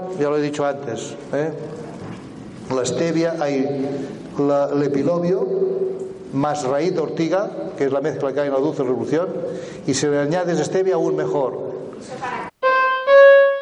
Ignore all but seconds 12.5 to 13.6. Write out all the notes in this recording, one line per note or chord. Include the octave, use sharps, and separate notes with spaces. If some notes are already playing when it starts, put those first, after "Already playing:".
C5
C#5